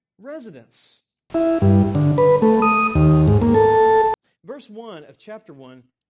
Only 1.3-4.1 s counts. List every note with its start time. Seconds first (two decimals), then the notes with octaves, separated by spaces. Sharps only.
1.34 E4
1.62 G2
1.95 D3
2.18 B4
2.42 A3
2.62 D#6
2.95 D#2
3.27 G#2
3.42 A#3
3.54 A4